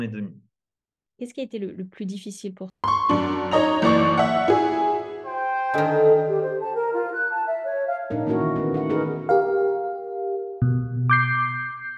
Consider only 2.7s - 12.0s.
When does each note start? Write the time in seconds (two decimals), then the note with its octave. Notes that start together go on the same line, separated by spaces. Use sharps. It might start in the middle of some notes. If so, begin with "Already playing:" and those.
2.84 C6 C#6
3.09 F#2 D4
3.51 D#4 C#5 D#5 A#5 F7
3.82 F#1 E3 D5 C#6
4.18 E5 F#5
4.48 E4 G#4
5.26 C5 G5
5.74 D3 D#3 A4 D#5 G#5
6.28 G4
6.42 C5
6.61 A5
6.75 A#4
6.93 F4
7.14 F#6
7.31 A5
7.46 E5
7.65 C#5
7.86 F5
8.10 A#2 D4 D#4 A#4
8.26 E3 A#3 C#4 E4 F#4 A#4
8.41 D#3
8.56 D#3 A3 B3
8.74 F#4 F#5
8.90 D#4 G#4 A#4 B4
9.29 G4 A#4 F5
10.62 B2
11.10 D6 G6 C7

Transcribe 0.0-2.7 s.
et demi. Qu'est-ce qui a été le, plus difficile pour